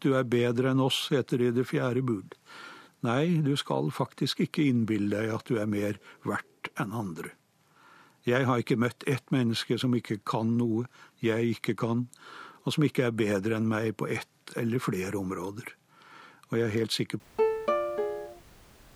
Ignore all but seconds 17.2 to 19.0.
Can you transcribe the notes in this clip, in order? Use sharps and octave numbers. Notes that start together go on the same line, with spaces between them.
A4
F4 D5
G#4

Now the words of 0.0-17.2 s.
du er bedre enn oss, heter det i det fjerde bud. Nei, du skal faktisk ikke innbille deg at du er mer verdt enn andre. Jeg har ikke møtt ett menneske som ikke kan noe jeg ikke kan, og som ikke er bedre enn meg på ett eller flere områder. Og jeg er helt sikker